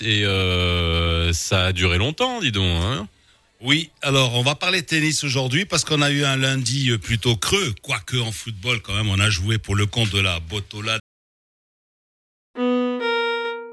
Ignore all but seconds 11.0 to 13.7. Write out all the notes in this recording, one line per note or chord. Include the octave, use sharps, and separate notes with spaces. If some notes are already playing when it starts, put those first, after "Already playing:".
B3
A#4